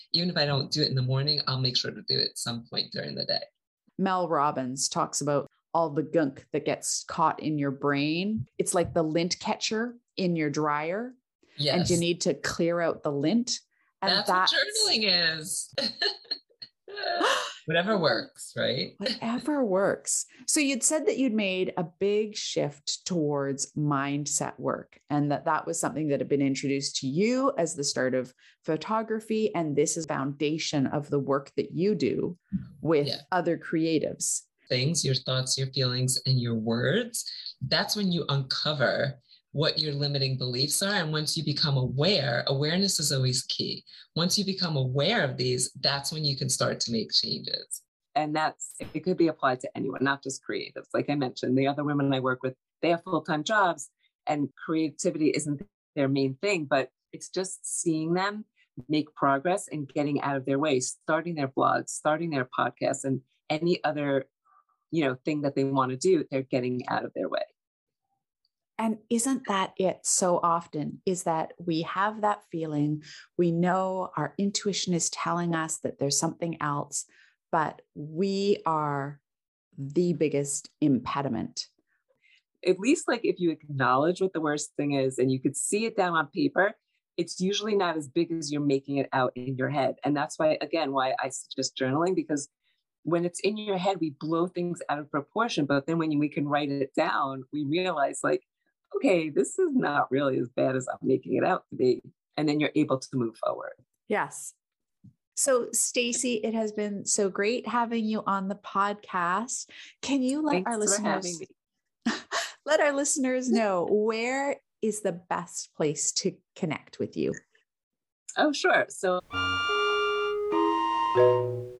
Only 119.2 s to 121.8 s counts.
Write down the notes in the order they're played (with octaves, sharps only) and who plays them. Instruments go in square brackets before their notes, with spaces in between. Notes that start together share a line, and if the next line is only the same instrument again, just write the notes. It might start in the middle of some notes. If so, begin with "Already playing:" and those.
[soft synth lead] F#2 [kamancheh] D6 F6
[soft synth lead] G#4
[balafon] E4 [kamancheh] A#5 C6
[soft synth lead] A#2 [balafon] F#4 B4 D#5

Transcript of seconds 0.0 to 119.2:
even if I don't do it in the morning, I'll make sure to do it some point during the day. Mel Robbins talks about all the gunk that gets caught in your brain. It's like the lint catcher in your dryer. Yes. And you need to clear out the lint. And that's, that's what journaling is. Whatever works, right? Whatever works. So you'd said that you'd made a big shift towards mindset work and that that was something that had been introduced to you as the start of photography and this is foundation of the work that you do with yeah. other creatives. Things, your thoughts, your feelings and your words, that's when you uncover what your limiting beliefs are. And once you become aware, awareness is always key. Once you become aware of these, that's when you can start to make changes. And that's, it could be applied to anyone, not just creatives. Like I mentioned, the other women I work with, they have full time jobs and creativity isn't their main thing, but it's just seeing them make progress and getting out of their way, starting their blogs, starting their podcasts, and any other, you know, thing that they want to do, they're getting out of their way. And isn't that it so often? Is that we have that feeling, we know our intuition is telling us that there's something else, but we are the biggest impediment. At least, like, if you acknowledge what the worst thing is and you could see it down on paper, it's usually not as big as you're making it out in your head. And that's why, again, why I suggest journaling because when it's in your head, we blow things out of proportion. But then when we can write it down, we realize, like, okay, this is not really as bad as I'm making it out to be. And then you're able to move forward. Yes. So, Stacey, it has been so great having you on the podcast. Can you let Thanks our listeners let our listeners know where is the best place to connect with you? Oh, sure. So